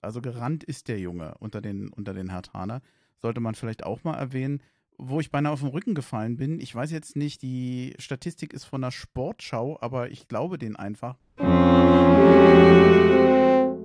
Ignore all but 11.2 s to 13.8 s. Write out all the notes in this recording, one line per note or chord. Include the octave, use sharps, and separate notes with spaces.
F2 C4 C#4 F4
G#3 A3 F#4 G4
C4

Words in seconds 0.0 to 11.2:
Also gerannt ist der Junge unter den, unter den Hertaner. Sollte man vielleicht auch mal erwähnen. Wo ich beinahe auf den Rücken gefallen bin. Ich weiß jetzt nicht, die Statistik ist von der Sportschau, aber ich glaube den einfach